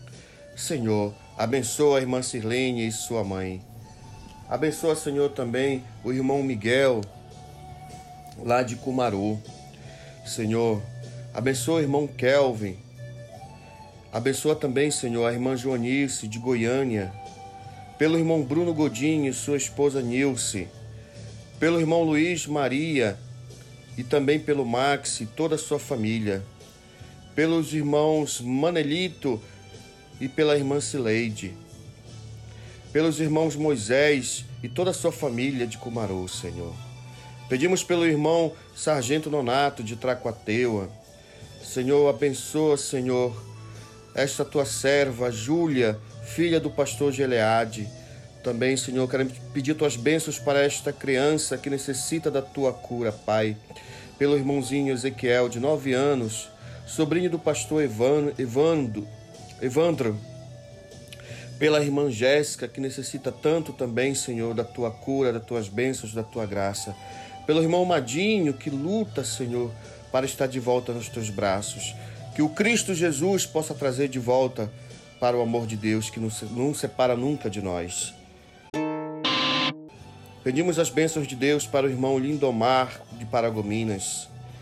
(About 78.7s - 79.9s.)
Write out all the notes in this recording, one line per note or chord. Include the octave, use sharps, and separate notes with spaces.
D#3 A4
D3 C4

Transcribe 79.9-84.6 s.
Pedimos as bênçãos de Deus para o irmão Lindomar de Paragominas.